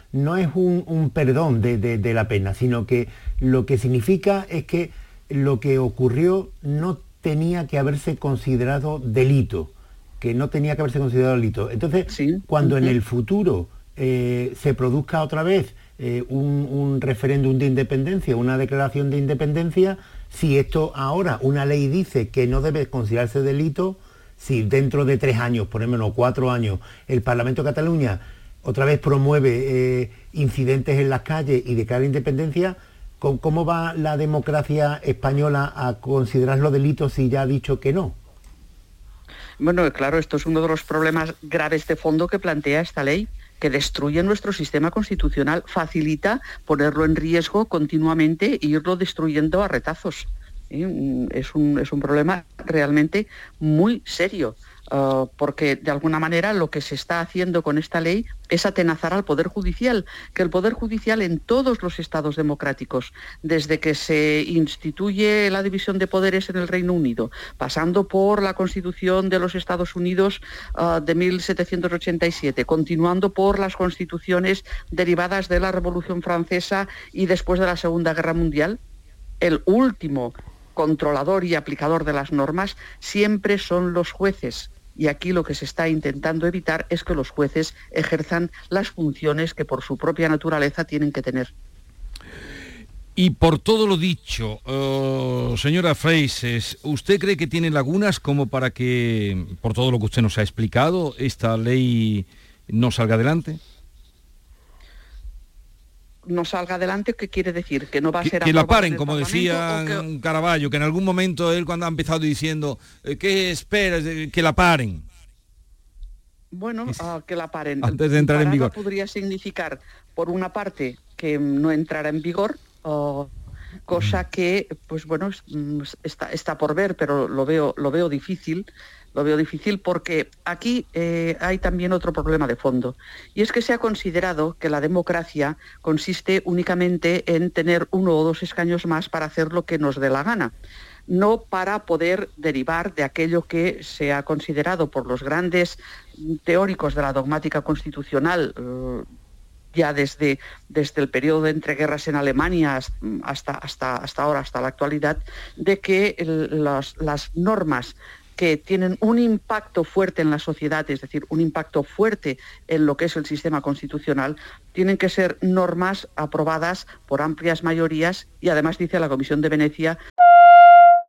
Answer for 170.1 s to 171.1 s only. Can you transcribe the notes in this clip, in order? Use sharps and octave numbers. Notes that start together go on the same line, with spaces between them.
F5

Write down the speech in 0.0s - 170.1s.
no es un, perdón de la pena, sino que lo que significa es que lo que ocurrió no tenía que haberse considerado delito que no tenía que haberse considerado delito. Entonces, cuando en el futuro eh, se produzca otra vez eh, un, referéndum de independencia, una declaración de independencia, si esto ahora una ley dice que no debe considerarse delito, si dentro de tres años, por ejemplo, cuatro años, el Parlamento de Cataluña otra vez promueve eh, incidentes en las calles y declara independencia, ¿cómo va la democracia española a considerarlo delito si ya ha dicho que no? Bueno, claro, esto es uno de los problemas graves de fondo que plantea esta ley que destruye nuestro sistema constitucional, facilita ponerlo en riesgo continuamente e irlo destruyendo a retazos. ¿eh? Es, un, es un problema realmente muy serio. Ah, porque de alguna manera lo que se está haciendo con esta ley es atenazar al Poder Judicial, que el Poder Judicial en todos los estados democráticos, desde que se instituye la división de poderes en el Reino Unido, pasando por la Constitución de los Estados Unidos ah, de 1787, continuando por las constituciones derivadas de la Revolución Francesa y después de la Segunda Guerra Mundial, el último controlador y aplicador de las normas siempre son los jueces y aquí lo que se está intentando evitar es que los jueces ejerzan las funciones que por su propia naturaleza tienen que tener. Y por todo lo dicho, oh, señora Freises, ¿usted cree que tiene lagunas como para que, por todo lo que usted nos ha explicado, esta ley no salga adelante? No salga adelante, ¿qué quiere decir? Que no va a ser... Que la paren, como decía Caraballo, que en algún momento él cuando ha empezado diciendo, eh, ¿qué esperas? Que la paren. Bueno, ah, que la paren. Antes de entrar en vigor. Podría significar, por una parte, que no entrara en vigor, cosa que, pues bueno, mm, está, está por ver, pero lo veo, lo veo difícil lo veo difícil porque aquí eh, hay también otro problema de fondo. Y es que se ha considerado que la democracia consiste únicamente en tener uno o dos escaños más para hacer lo que nos dé la gana no para poder derivar de aquello que se ha considerado por los grandes teóricos de la dogmática constitucional eh, ya desde, desde el periodo de entreguerras en Alemania hasta, hasta, hasta ahora, hasta la actualidad, de que las normas que tienen un impacto fuerte en la sociedad, es decir, un impacto fuerte en lo que es el sistema constitucional, tienen que ser normas aprobadas por amplias mayorías y además dice la Comisión de Venecia